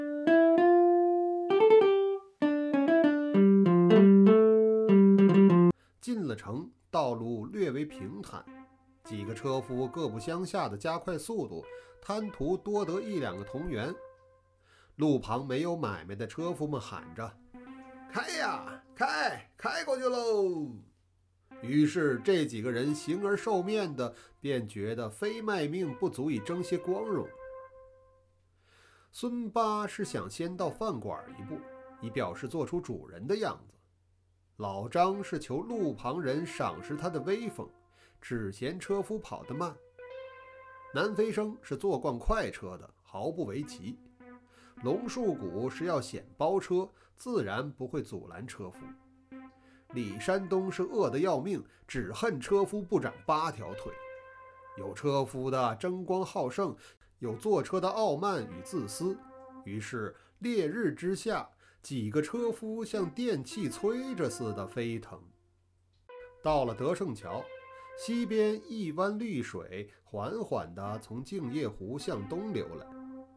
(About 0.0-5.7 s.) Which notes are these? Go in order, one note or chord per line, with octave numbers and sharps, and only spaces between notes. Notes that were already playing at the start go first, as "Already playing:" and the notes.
Already playing: D4
E4
F4
G4
A4
A4
G4
D4
C#4
E4
D4
G3
F3
A3
G3
A3
G3
G3
F3
G3
F3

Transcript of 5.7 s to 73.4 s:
进了城，道路略为平坦。几个车夫各不相下的加快速度，贪图多得一两个同源。路旁没有买卖的车夫们喊着：“开呀，开，开过去喽！”于是这几个人形而受面的，便觉得非卖命不足以争些光荣。孙八是想先到饭馆一步。以表示做出主人的样子。老张是求路旁人赏识他的威风，只嫌车夫跑得慢。南飞生是坐惯快车的，毫不为奇。龙树谷是要显包车，自然不会阻拦车夫。李山东是饿得要命，只恨车夫不长八条腿。有车夫的争光好胜，有坐车的傲慢与自私。于是烈日之下。几个车夫像电器催着似的飞腾。到了德胜桥西边，一湾绿水缓缓地从静夜湖向东流来。